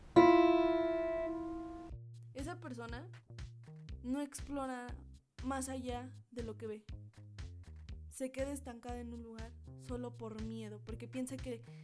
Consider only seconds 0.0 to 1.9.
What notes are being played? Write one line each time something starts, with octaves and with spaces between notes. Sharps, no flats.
E4 F4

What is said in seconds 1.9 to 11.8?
Esa persona no explora más allá de lo que ve. Se queda estancada en un lugar solo por miedo, porque piensa que